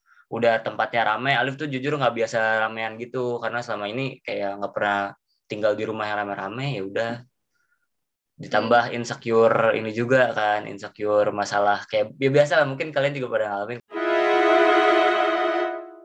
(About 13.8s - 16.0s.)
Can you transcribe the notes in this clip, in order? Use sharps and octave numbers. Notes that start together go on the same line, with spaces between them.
E4 F4 G#4 D#5 E5 F#5